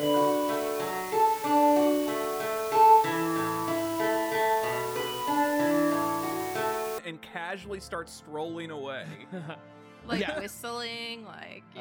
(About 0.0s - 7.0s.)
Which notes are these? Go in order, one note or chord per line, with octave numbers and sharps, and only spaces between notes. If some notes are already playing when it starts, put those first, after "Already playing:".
Already playing: D3 B4
F#4
A3
F#3
A4
D4
F#4
A3
A3
A4
E3
A2
E4
A3
A3
B2
B4
D4
E3
A2
F#4
A3